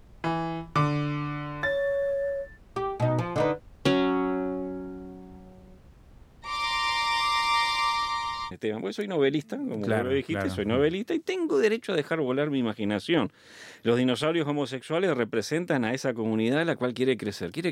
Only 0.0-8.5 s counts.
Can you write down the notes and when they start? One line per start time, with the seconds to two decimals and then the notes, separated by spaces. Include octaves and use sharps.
0.24 E3
0.76 D3 D6
1.63 C#5 A6
2.76 G4
3.00 B2 D#4
3.19 F3
3.36 D3 D#4 B4
3.85 F#3 C#4
6.47 A#5 C6 D6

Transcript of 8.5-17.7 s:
Esteban. Porque soy novelista, como lo dijiste, soy novelista y tengo derecho a dejar volar mi imaginación. Los dinosaurios homosexuales representan a esa comunidad la cual quiere crecer, quiere